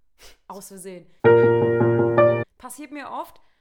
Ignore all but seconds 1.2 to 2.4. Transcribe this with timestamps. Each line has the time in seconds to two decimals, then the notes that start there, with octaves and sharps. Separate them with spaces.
1.24 A#2 A#4
1.43 A#2
1.61 A#2
1.80 A#2
1.99 A#2
2.17 A#2 D5